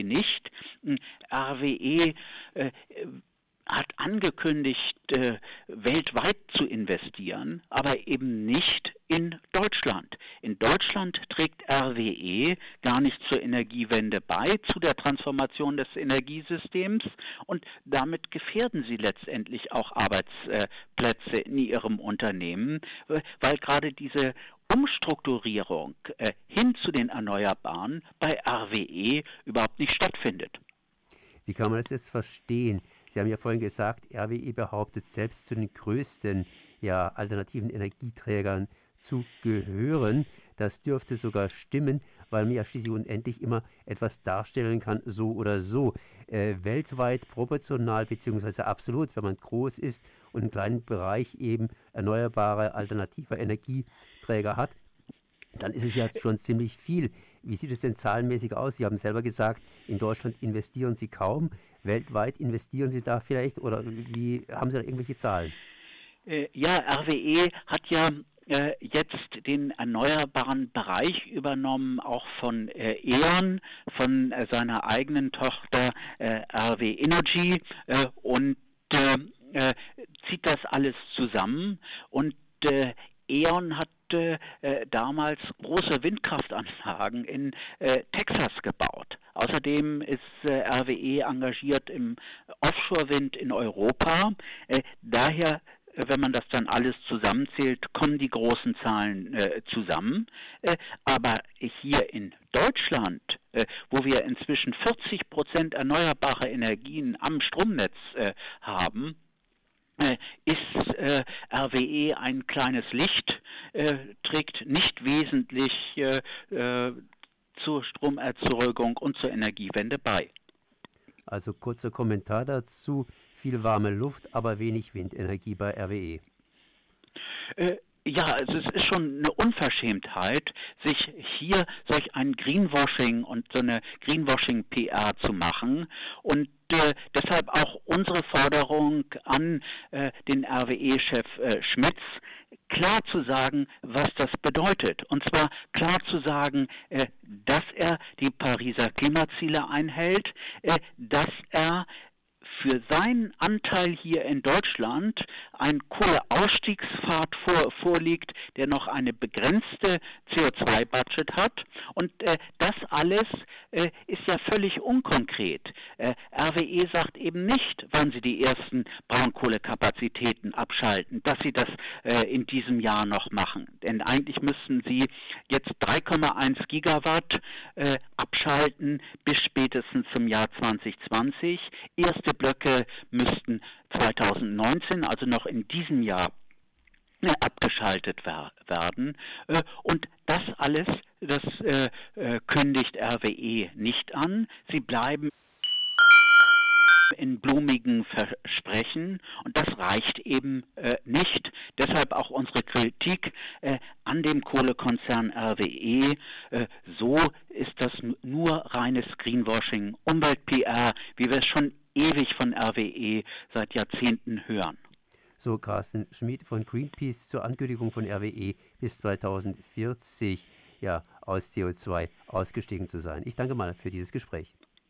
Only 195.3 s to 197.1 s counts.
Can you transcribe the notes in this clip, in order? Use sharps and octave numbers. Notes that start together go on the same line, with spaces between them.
F#7
F6
D7
F6
G6